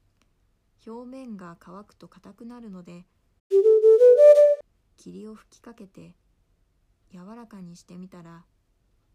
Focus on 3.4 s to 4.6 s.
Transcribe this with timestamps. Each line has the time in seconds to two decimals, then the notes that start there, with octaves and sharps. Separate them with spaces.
3.52 G4
3.63 A4
3.82 A4
3.99 B4
4.17 D5
4.36 D5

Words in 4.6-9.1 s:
霧を吹きかけて柔らかにしてみたら